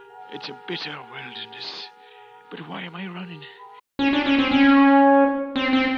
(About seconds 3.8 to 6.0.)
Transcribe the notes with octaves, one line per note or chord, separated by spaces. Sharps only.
C#4
D4
C#4
C4
C#4
C4
C4